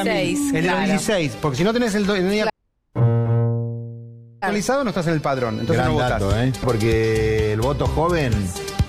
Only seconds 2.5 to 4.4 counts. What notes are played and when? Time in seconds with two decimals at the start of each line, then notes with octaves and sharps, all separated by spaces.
2.95 A#2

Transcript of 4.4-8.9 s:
actualizado, no estás en el padrón. Entonces Gran no votás. dato, ¿eh? Porque el voto joven